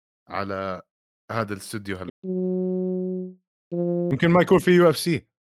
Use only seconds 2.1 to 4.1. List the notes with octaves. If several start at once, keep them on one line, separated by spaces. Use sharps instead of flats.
F#3
F3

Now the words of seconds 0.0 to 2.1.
على هذا الاستوديو هلا.